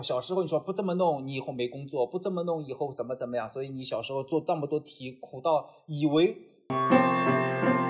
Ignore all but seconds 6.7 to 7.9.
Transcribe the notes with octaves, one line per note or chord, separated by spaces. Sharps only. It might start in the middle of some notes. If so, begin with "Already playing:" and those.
Already playing: C3 C#6
F3 C4
C3
F3 C4